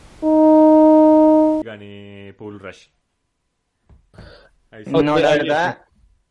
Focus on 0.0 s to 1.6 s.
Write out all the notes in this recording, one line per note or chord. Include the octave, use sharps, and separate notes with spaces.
D#4